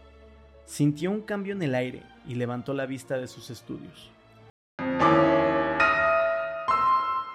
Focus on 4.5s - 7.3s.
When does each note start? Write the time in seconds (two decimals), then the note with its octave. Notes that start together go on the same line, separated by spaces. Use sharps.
4.79 F2
4.99 D#2 C#4 E4 D6
5.80 E5 D#6 F6 A#6 D#7
6.68 C6 E6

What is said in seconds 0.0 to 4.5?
Sintió un cambio en el aire y levantó la vista de sus estudios.